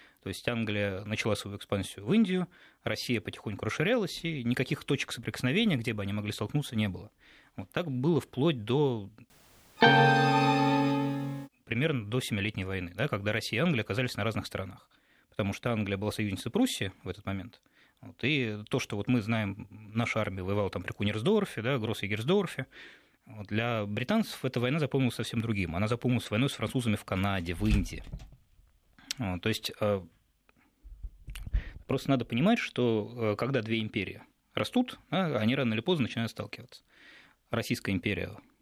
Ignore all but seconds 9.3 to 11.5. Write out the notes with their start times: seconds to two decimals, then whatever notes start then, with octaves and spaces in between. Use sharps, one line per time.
9.82 C#3 A#3 C4 C#4 A4 G5 A5 D#6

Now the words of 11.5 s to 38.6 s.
примерно до Семилетней войны, да, когда Россия и Англия оказались на разных сторонах. Потому что Англия была союзницей Пруссии в этот момент. Вот, и то, что вот мы знаем, наша армия воевала там при Кунерсдорфе, да, Гросс-Егерсдорфе, для британцев эта война запомнилась совсем другим. Она запомнилась войной с французами в Канаде, в Индии. То есть э, просто надо понимать, что э, когда две империи растут, они рано или поздно начинают сталкиваться. Российская империя